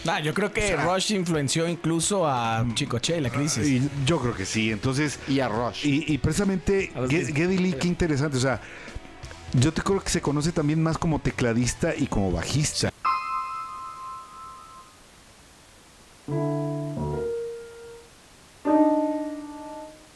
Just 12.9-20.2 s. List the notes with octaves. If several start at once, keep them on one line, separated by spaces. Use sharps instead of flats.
C6 D#6 E6
D3 E4
D2
A#4
D4 D#4